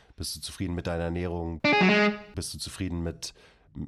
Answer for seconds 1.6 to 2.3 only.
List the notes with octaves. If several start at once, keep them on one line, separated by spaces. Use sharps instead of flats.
D4
G#4
F#3
G#3